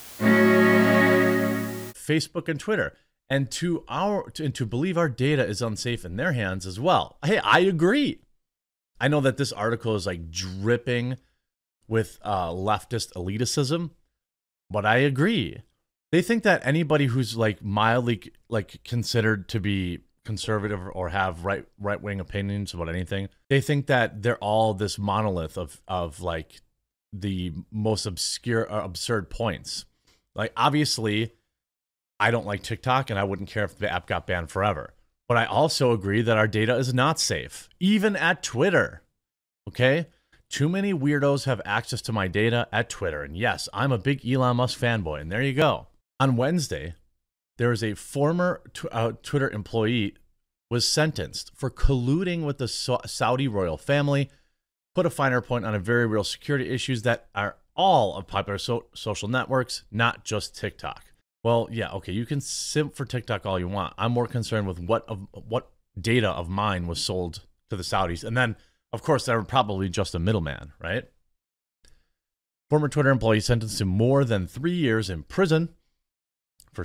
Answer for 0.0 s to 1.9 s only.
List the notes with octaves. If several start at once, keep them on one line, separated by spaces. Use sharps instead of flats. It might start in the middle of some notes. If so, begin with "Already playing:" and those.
A2 F#3 C#4 F#4 D#5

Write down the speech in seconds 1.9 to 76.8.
Facebook and Twitter, and to our and to believe our data is unsafe in their hands as well. Hey, I agree. I know that this article is like dripping with uh, leftist elitism, but I agree. They think that anybody who's like mildly like considered to be conservative or have right right wing opinions about anything. They think that they're all this monolith of of like the most obscure uh, absurd points. Like obviously I don't like TikTok and I wouldn't care if the app got banned forever. But I also agree that our data is not safe, even at Twitter. Okay? Too many weirdos have access to my data at Twitter. And yes, I'm a big Elon Musk fanboy. And there you go. On Wednesday, there is a former uh, Twitter employee was sentenced for colluding with the Saudi royal family, put a finer point on a very real security issues that are all of popular so- social networks, not just TikTok. Well, yeah, okay, you can simp for TikTok all you want. I'm more concerned with what of what data of mine was sold to the Saudis, and then of course they were probably just a middleman, right? Former Twitter employee sentenced to more than three years in prison for